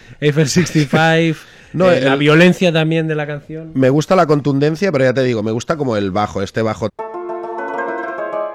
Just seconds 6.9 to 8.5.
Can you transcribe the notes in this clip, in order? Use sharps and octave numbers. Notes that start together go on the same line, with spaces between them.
A3 A4
F4
A3
A3
C#4 B4
B4
A#3 C5
E4 B4
C5
E4
C5
G#3 C#5
G#3 D5